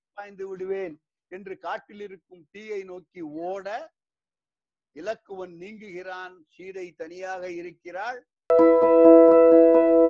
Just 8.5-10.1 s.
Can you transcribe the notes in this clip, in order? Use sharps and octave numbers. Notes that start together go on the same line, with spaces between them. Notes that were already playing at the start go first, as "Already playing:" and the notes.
Already playing: B4 E5
E4
B4 E5
E4
B4 E5
E4
B4 E5